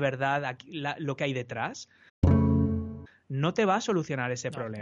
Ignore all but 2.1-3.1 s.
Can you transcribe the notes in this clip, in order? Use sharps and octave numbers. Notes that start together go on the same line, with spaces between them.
F2 C#3 A3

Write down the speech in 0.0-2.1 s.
verdad lo que hay detrás,